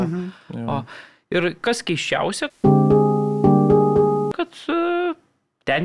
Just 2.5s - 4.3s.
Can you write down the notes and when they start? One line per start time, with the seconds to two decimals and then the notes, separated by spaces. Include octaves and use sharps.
2.64 D3 G#3 C4 G4
2.90 G#4
3.44 D3 G3 A#3 D4 G4
3.70 G#4
3.96 G#4